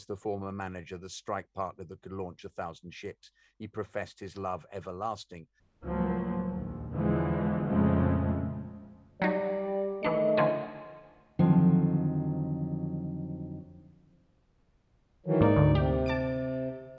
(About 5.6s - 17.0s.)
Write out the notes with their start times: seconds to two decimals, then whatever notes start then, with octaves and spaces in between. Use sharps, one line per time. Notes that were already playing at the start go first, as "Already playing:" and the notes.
5.84 C#2 A2 F3 F#3 A#3
6.49 A#1 D#2
6.91 E2 D3 E3 F3 G#3
7.66 F2 A#2 C#3 F3 G#3 A3
9.22 F#3 G3 D#4 D5
10.03 D#3 E3 A3 D4 D#5 C#7
10.37 D3 F3 C#4
11.39 F2 D3 D#3 F3 F#3
15.26 D#3 E3 F#3
15.41 G#2 A#3 D#4 D5
15.56 D2
15.75 C3 G4
16.06 A5 D6 D7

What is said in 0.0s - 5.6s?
the former manager, the strike partner that could launch a thousand ships. He professed his love everlasting